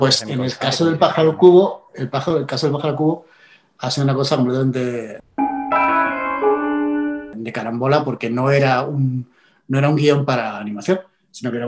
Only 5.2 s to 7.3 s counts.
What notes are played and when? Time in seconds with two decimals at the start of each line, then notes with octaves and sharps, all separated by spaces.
5.38 C#4 G#5
5.72 D#5 E5 G5 G#5 B5
5.88 E4 B4 C#5
6.07 C#4 C5
6.42 D4 G#4 G#5